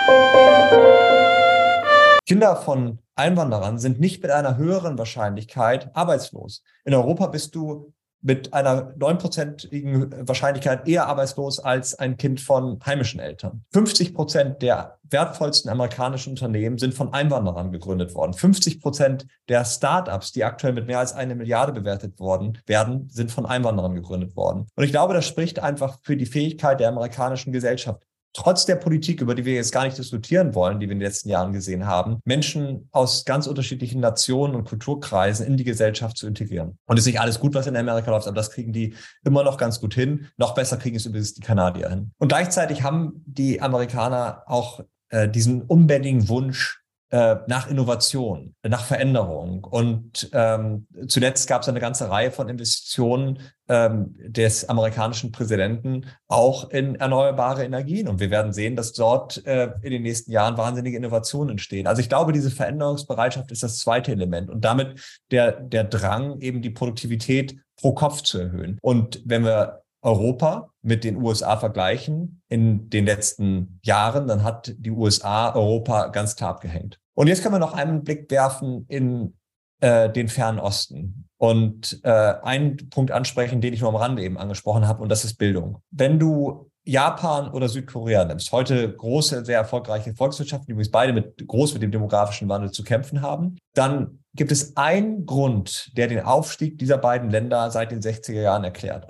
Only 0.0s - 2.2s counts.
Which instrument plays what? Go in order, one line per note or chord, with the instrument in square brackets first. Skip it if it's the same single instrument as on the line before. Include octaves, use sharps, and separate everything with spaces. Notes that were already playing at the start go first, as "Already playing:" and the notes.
Already playing: [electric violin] G5
[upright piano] C5
C5
D5
C5
A#4
[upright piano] C5 [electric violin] F5
[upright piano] C5
[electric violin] D5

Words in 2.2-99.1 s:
Kinder von Einwanderern sind nicht mit einer höheren Wahrscheinlichkeit arbeitslos. In Europa bist du mit einer neunprozentigen Wahrscheinlichkeit eher arbeitslos als ein Kind von heimischen Eltern. 50 Prozent der wertvollsten amerikanischen Unternehmen sind von Einwanderern gegründet worden. 50 Prozent der Startups, die aktuell mit mehr als eine Milliarde bewertet worden werden, sind von Einwanderern gegründet worden. Und ich glaube, das spricht einfach für die Fähigkeit der amerikanischen Gesellschaft, trotz der Politik, über die wir jetzt gar nicht diskutieren wollen, die wir in den letzten Jahren gesehen haben, Menschen aus ganz unterschiedlichen Nationen und Kulturkreisen in die Gesellschaft zu integrieren. Und es ist nicht alles gut, was in Amerika läuft, aber das kriegen die immer noch ganz gut hin. Noch besser kriegen es übrigens die Kanadier hin. Und gleichzeitig haben die Amerikaner auch äh, diesen unbändigen Wunsch, äh, nach Innovation, nach Veränderung. Und ähm, zuletzt gab es eine ganze Reihe von Investitionen ähm, des amerikanischen Präsidenten auch in erneuerbare Energien. Und wir werden sehen, dass dort äh, in den nächsten Jahren wahnsinnige Innovationen entstehen. Also ich glaube, diese Veränderungsbereitschaft ist das zweite Element und damit der, der Drang, eben die Produktivität pro Kopf zu erhöhen. Und wenn wir Europa mit den USA vergleichen in den letzten Jahren, dann hat die USA Europa ganz klar abgehängt. Und jetzt können wir noch einen Blick werfen in äh, den fernen Osten und äh, einen Punkt ansprechen, den ich nur am Rande eben angesprochen habe, und das ist Bildung. Wenn du Japan oder Südkorea nimmst, heute große, sehr erfolgreiche Volkswirtschaften, die übrigens beide mit groß mit dem demografischen Wandel zu kämpfen haben, dann gibt es einen Grund, der den Aufstieg dieser beiden Länder seit den 60er Jahren erklärt.